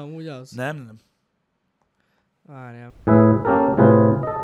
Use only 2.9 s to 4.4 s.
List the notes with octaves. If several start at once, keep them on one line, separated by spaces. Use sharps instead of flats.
A2 G#4 B4 E5
A#3 C#4 G4 A4 A#4
A2 C3 F4 G#4 B4
A4 D#5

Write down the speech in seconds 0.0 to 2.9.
amúgy az. Nem, nem. Várjál